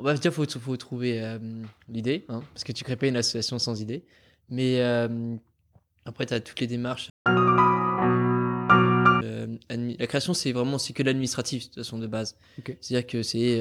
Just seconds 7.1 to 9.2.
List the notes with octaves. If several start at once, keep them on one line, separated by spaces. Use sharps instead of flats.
B2 F#3 F6
D#6
D6
B5 D#6
B2 F#3
B2 F#3 D6 F6
D6 F6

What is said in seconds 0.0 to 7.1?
Bah, déjà, faut, faut trouver euh, l'idée, hein, parce que tu crées pas une association sans idée. Mais après, tu as toutes les démarches.